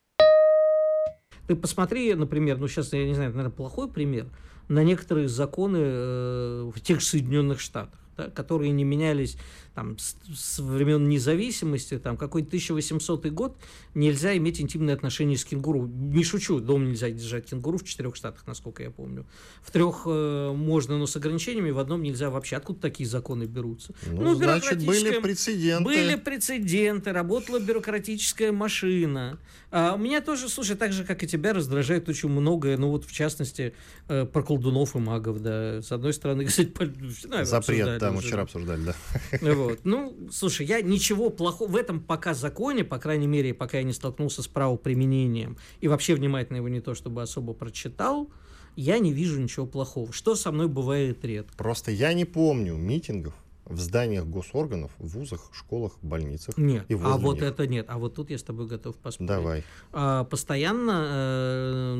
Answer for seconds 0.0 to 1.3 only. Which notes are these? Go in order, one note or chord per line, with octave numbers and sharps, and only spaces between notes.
D#5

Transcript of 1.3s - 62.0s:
Ты посмотри, например, ну сейчас, я не знаю, наверное, плохой пример, на некоторые законы э, в тех же Соединенных Штатах. Да, которые не менялись там, с, с времен независимости, там, какой-то 1800 год, нельзя иметь интимные отношения с кенгуру. Не шучу, дома нельзя держать кенгуру в четырех штатах, насколько я помню. В трех э, можно, но с ограничениями, в одном нельзя вообще. Откуда такие законы берутся? Ну, ну значит, были прецеденты. Были прецеденты, работала бюрократическая машина. А, меня тоже, слушай, так же, как и тебя, раздражает очень многое, ну вот, в частности, э, про колдунов и магов, да. С одной стороны, кстати, ну, Запрет, да, мы вчера обсуждали, да. Вот. Ну, слушай, я ничего плохого в этом пока законе, по крайней мере, пока я не столкнулся с правоприменением, и вообще внимательно его не то чтобы особо прочитал, я не вижу ничего плохого. Что со мной бывает редко. Просто я не помню митингов, в зданиях госорганов, в вузах, школах, больницах. Нет, и а вот них. это нет. А вот тут я с тобой готов поспорить. Давай. А, постоянно, э,